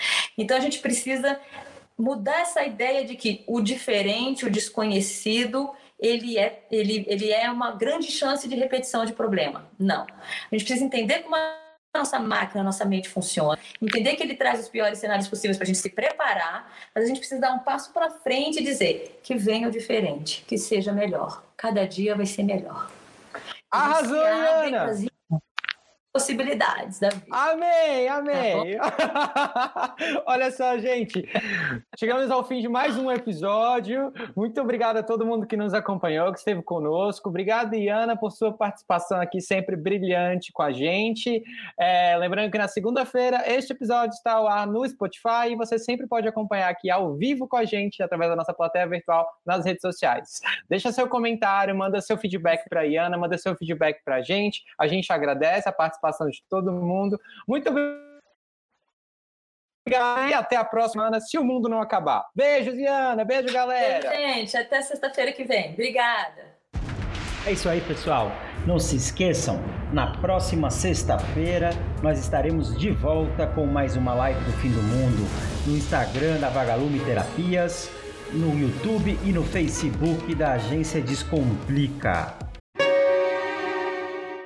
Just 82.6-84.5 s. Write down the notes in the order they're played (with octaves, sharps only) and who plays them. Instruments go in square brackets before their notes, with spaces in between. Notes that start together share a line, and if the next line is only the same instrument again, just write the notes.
[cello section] D#4 F#4 G4 [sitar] C#5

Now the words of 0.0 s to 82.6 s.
Então a gente precisa mudar essa ideia de que o diferente, o desconhecido, ele é, ele, ele é uma grande chance de repetição de problema. Não. A gente precisa entender como a nossa máquina, a nossa mente funciona, entender que ele traz os piores cenários possíveis para a gente se preparar, mas a gente precisa dar um passo para frente e dizer que venha o diferente, que seja melhor. Cada dia vai ser melhor. Arrasou, Ana! Possibilidades da vida. Amém, amém. Tá Olha só, gente. Chegamos ao fim de mais um episódio. Muito obrigado a todo mundo que nos acompanhou, que esteve conosco. Obrigado, Iana, por sua participação aqui, sempre brilhante com a gente. É, lembrando que na segunda-feira este episódio está ao ar no Spotify e você sempre pode acompanhar aqui ao vivo com a gente através da nossa plateia virtual nas redes sociais. Deixa seu comentário, manda seu feedback para a Iana, manda seu feedback para a gente. A gente agradece a participação participação de todo mundo. Muito obrigado e até a próxima, Ana, se o mundo não acabar. Beijos, Iana. Beijo, galera. Beijo, gente. Até sexta-feira que vem. Obrigada. É isso aí, pessoal. Não se esqueçam, na próxima sexta-feira nós estaremos de volta com mais uma live do fim do mundo no Instagram da Vagalume Terapias, no YouTube e no Facebook da Agência Descomplica.